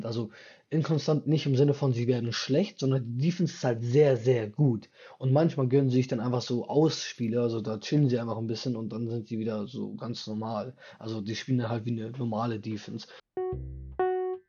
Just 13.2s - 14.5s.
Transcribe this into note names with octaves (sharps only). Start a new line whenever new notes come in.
F#4
C2
F#4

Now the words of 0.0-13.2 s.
Also inkonstant nicht im Sinne von, sie werden schlecht, sondern die Defense ist halt sehr, sehr gut. Und manchmal gönnen sie sich dann einfach so Ausspiele, also da chillen sie einfach ein bisschen und dann sind sie wieder so ganz normal. Also die spielen dann halt wie eine normale Defense.